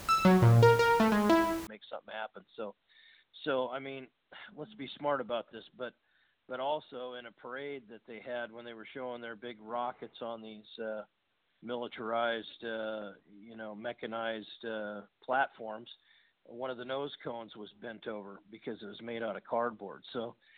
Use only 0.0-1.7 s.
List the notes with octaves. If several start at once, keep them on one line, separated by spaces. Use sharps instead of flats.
E6
F#3
A#2
A#4
A#4
A3
G#3
E4